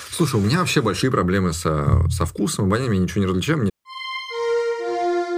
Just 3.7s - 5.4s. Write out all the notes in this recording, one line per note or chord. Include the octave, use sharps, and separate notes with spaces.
C6
A#4
F4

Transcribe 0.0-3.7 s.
Слушай, у меня вообще большие проблемы со, со вкусом, обонянием, я ничего не различаю, мне